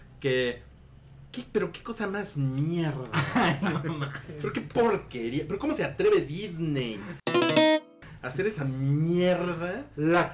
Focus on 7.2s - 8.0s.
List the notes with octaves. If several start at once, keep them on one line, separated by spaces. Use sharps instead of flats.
E3
F4
E4
D#3
D#4